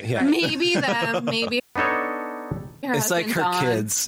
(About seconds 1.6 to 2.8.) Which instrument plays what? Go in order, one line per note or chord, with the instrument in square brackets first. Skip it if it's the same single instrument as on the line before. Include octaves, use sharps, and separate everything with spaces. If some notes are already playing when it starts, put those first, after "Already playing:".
[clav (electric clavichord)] B3 D4 D#4 A4 C#5